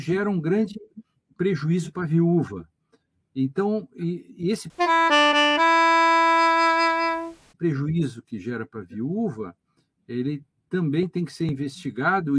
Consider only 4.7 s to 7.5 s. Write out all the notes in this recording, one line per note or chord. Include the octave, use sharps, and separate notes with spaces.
F4
E4
D4
D4
E4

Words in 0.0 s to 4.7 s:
gera um grande prejuízo para a viúva. Então, e, esse